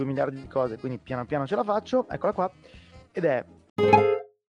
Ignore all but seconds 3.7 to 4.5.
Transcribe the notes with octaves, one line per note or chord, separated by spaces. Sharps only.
G#4 A4 C5 F5 G#5